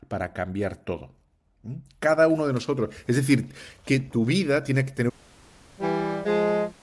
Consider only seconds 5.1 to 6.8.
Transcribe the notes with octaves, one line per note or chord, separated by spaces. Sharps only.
E3 G3
F3 G#3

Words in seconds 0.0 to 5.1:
para cambiar todo. Cada uno de nosotros. Es decir, que tu vida tiene que tener